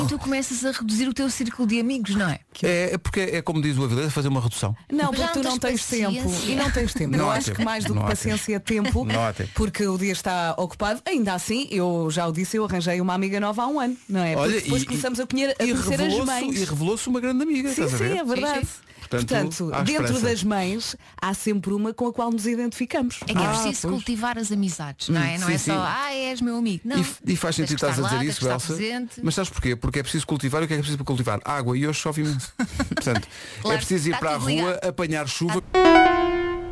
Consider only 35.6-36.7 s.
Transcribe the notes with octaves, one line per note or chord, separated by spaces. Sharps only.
F#4
E4
F#5
F4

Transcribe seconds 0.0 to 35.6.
em que tu começas a reduzir o teu círculo de amigos, não é? É, é porque é como diz o Avilés, fazer uma redução. Não, porque tu não não tens tens tempo. E não tens tempo. Não eu acho tempo. que mais do Não que paciência é tempo. Não há tempo. Porque o dia está ocupado. Ainda assim, eu já o disse, eu arranjei uma amiga nova há um ano, não é? Porque depois começamos a conhecer, a e conhecer as revelou-se- mães. E revelou-se uma grande amiga, Sim, estás a sim, ver? é verdade. Sim, Portanto, Portanto, dentro esperança. das mães há sempre uma com a qual nos identificamos. É que é Ah, preciso pois. cultivar as amizades, não é? Hum, não sim, é sim. só, ah, és meu amigo. Não. E, e faz sentido que estás a dizer lá, isso, Elsa. Mas sabes porquê? Porque é preciso cultivar e o que é que é preciso para cultivar? Água e hoje chove imenso. Portanto, Claro, é preciso ir para a rua ligado. apanhar chuva